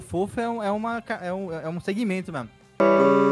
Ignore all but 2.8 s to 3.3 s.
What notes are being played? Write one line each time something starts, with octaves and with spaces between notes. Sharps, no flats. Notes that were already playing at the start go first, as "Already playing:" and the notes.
Already playing: E3 G3 C#5
C#3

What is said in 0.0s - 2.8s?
fofo é um, é, uma, é, um, é um segmento mesmo.